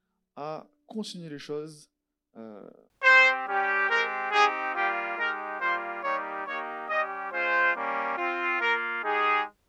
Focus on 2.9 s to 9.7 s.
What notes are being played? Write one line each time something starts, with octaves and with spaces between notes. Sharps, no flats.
C4 G4 C5
G3 C#4 G4
G#3 C4 G4 A#4
C4 D#4 G4 G#4
G3 A#3 F4 G4
G#3 D#4 G4 A#4
G3 A#3 F4 C5
G3 A#3 D#4 G4 C#5
A#3 D#4 G4 C#5
G3 C#4 G4 D#5
G#3 C#4 F4 C5
G3 A#3 C#4
C4 F4
A#3 F4 A#4
G#3 D#4 G4 G#4